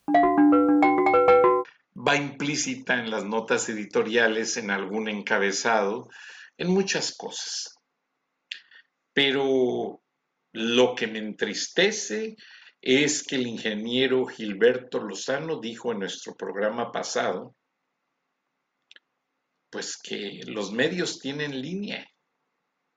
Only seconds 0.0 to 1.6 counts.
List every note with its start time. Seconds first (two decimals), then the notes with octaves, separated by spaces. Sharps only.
0.08 D4
0.14 F5
0.23 F#4
0.38 D4
0.52 B4
0.69 D4
0.83 F#4 G5
0.98 F#4
1.06 G5
1.14 B4
1.28 B4 G5
1.44 F#4